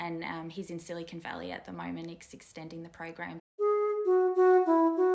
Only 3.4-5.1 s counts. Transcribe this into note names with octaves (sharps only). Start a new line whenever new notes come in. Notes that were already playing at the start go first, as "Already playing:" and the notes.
G#4
F#4
F#4
E4
F#4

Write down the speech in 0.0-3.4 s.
And um, he's in silicon valley at the moment it's extending the program.